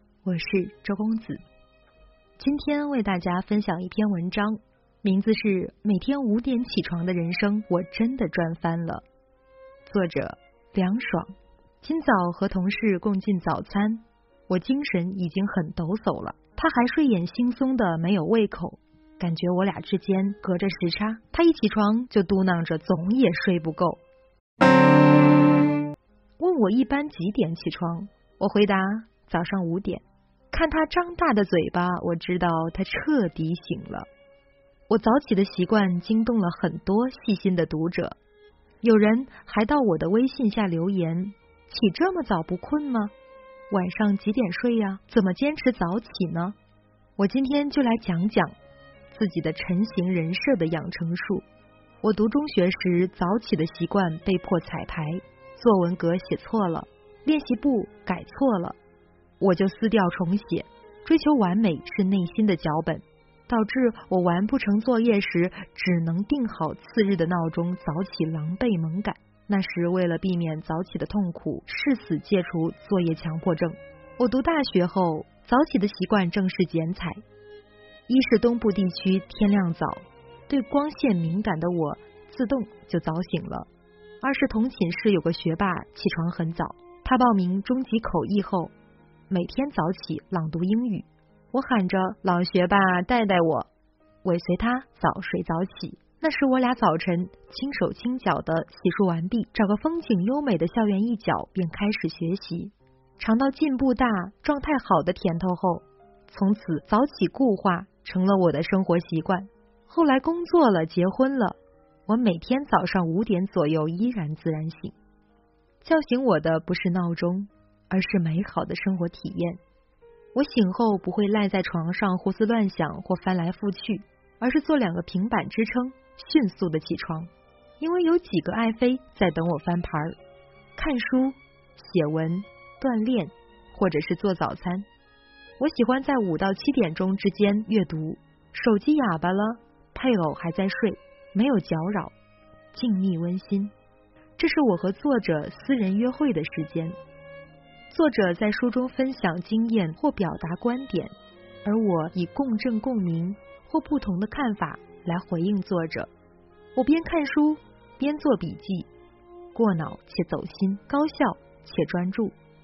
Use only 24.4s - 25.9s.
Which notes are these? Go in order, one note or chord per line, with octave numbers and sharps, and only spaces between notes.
D3 F#3 C4 D4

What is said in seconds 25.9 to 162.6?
问我一般几点起床，我回答早上五点。看他张大的嘴巴，我知道他彻底醒了。我早起的习惯惊动了很多细心的读者，有人还到我的微信下留言：起这么早不困吗？晚上几点睡呀？怎么坚持早起呢？我今天就来讲讲自己的成型人设的养成术。我读中学时早起的习惯被迫彩排，作文格写错了，练习簿改错了，我就撕掉重写。追求完美是内心的脚本，导致我完不成作业时只能定好次日的闹钟，早起狼狈猛改。那时为了避免早起的痛苦，誓死戒除作业强迫症。我读大学后，早起的习惯正是剪彩。一是东部地区天亮早，对光线敏感的我自动就早醒了；二是同寝室有个学霸起床很早，他报名中级口译后，每天早起朗读英语。我喊着老学霸带带我，尾随他早睡早起。那时我俩早晨轻手轻脚的洗漱完毕，找个风景优美的校园一角，便开始学习。尝到进步大、状态好的甜头后，从此早起固化成了我的生活习惯。后来工作了，结婚了，我每天早上五点左右依然自然醒。叫醒我的不是闹钟，而是美好的生活体验。我醒后不会赖在床上胡思乱想或翻来覆去，而是做两个平板支撑。迅速的起床，因为有几个爱妃在等我翻盘儿、看书、写文、锻炼，或者是做早餐。我喜欢在五到七点钟之间阅读，手机哑巴了，配偶还在睡，没有搅扰，静谧温馨。这是我和作者私人约会的时间。作者在书中分享经验或表达观点，而我以共振共鸣或不同的看法。来回应作者，我边看书边做笔记，过脑且走心，高效且专注。